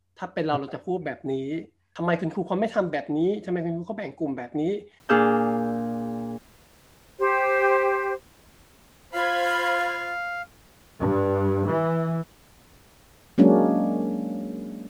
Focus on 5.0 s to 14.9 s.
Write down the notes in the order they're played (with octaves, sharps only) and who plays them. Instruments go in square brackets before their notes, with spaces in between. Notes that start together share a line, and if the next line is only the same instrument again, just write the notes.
[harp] A#2 D4 G#4 F5 E6 G6
[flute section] G4 C5
[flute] F4 [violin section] C5 B5 G#6 [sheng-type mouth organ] F5
[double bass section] G2
E3
[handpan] F#3 G#3 A#3 C#4 D4